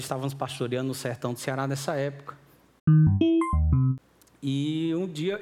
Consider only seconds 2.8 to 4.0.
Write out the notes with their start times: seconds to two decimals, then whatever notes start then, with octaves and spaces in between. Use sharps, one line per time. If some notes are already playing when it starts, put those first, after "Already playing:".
2.87 D#3
3.07 G2
3.21 E4
3.41 C6
3.53 D#2
3.73 C3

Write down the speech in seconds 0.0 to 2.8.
estávamos pastoreando no sertão do Ceará nessa época.